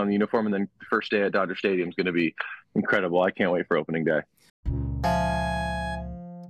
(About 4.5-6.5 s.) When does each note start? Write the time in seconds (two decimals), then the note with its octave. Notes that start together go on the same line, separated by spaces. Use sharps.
4.66 C#2 A#2
5.04 F3 E5 G#5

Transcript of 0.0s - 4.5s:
on the uniform, and then the first day at Dodger Stadium is going to be incredible. I can't wait for opening day.